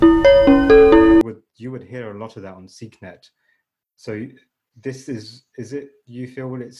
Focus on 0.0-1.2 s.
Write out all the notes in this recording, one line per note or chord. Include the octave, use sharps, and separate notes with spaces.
E4
C#5
C#4
A4
E4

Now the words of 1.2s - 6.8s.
would you would hear a lot of that on SikhNet. So this is is it? You feel it's